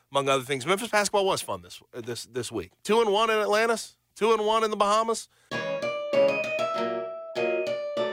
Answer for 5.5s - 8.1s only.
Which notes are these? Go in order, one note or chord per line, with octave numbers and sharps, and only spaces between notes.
C#3 E3 G#3 C#4 C#5
D5
C#3 E3 G#3 C#4 C#5
D#5
D#5
E5
A#2 F#3 A#3
A#2 F#3 A#3 D#5
D5
F#3 A3 D5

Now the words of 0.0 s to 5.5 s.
among other things. Memphis basketball was fun this this this week. Two and one in Atlantis, two and one in the Bahamas.